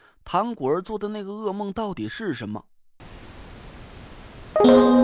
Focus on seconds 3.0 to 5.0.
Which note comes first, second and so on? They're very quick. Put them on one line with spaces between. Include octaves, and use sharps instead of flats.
D#5 G#4 B3 C5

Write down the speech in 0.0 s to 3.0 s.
唐果儿做的那个噩梦到底是什么？